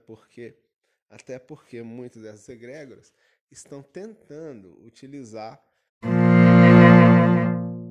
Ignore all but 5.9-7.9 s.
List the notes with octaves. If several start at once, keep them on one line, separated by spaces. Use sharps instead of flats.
A#2 F3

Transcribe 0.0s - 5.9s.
porque até porque muitas dessas egrégoras estão tentando utilizar